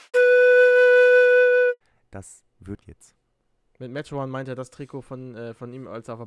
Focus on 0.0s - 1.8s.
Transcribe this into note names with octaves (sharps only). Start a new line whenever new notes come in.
B4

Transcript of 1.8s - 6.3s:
Das wird jetzt. Mit Match One meinte er das Trikot von, äh, von ihm, als er auf der